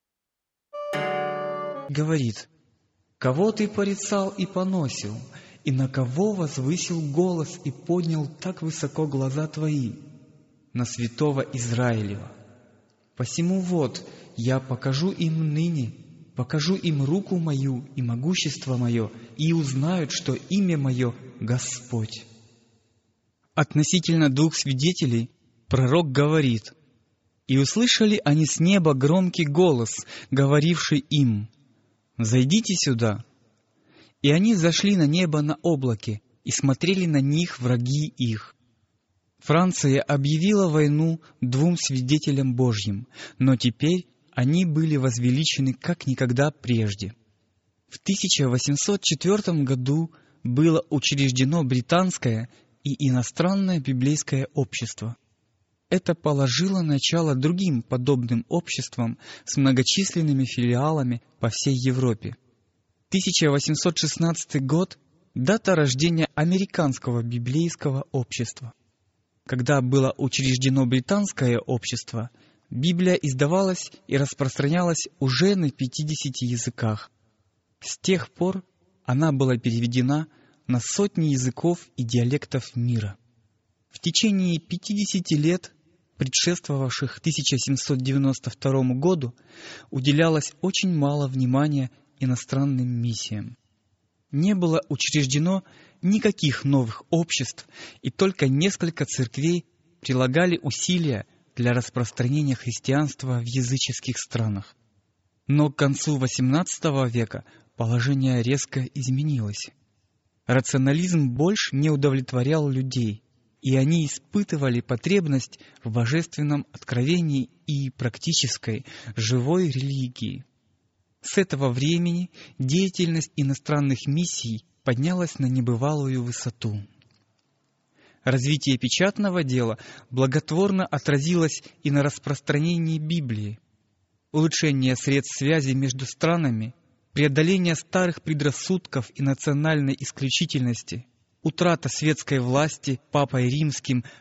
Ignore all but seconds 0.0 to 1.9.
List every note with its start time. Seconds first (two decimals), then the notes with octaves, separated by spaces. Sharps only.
0.74 D5
0.93 D3 F#3 G#3
1.74 C#4